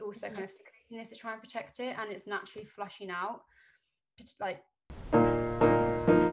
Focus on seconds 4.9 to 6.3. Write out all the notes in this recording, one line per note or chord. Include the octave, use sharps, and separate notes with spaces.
A#2 A#3 D#4
A#2 A#3 D#4
F3 A#3 D#4